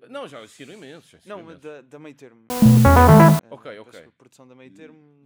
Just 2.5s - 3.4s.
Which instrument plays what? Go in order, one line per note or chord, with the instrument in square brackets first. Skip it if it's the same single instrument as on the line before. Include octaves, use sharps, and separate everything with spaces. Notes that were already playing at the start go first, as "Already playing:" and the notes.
Already playing: [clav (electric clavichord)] B3
[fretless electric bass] B2 A3
[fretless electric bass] E2 [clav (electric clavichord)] C#4
[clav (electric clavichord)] B3
[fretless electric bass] D#3 G#3 [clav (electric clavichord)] A3
[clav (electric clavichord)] E4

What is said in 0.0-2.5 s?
Não, já existiram imensos. já existiram Não, imensos. da, da meio termo.